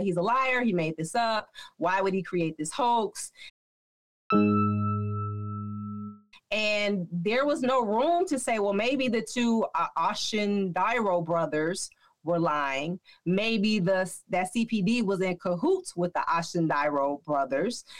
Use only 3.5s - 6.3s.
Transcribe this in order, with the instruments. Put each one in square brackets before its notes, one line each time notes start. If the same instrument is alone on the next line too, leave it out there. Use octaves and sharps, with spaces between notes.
[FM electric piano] G#2 G#3 E6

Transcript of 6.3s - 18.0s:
And there was no room to say, well, maybe the two uh, Dairo brothers were lying. Maybe the that CPD was in cahoots with the Osundairo brothers.